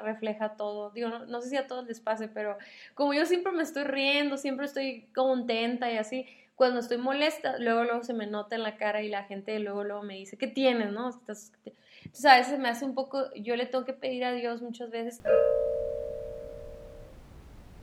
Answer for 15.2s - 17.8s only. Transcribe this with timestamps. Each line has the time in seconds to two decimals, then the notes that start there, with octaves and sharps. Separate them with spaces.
15.25 A#4 C5 D5 D#5